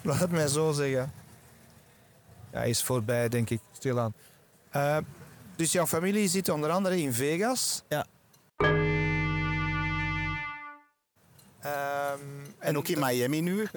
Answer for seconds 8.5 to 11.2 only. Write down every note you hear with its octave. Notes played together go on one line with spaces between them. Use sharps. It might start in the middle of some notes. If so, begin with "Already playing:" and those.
F#1 D#3 B3 D4 G#4 D5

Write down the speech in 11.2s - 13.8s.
Ehm, En ook in Miami nu.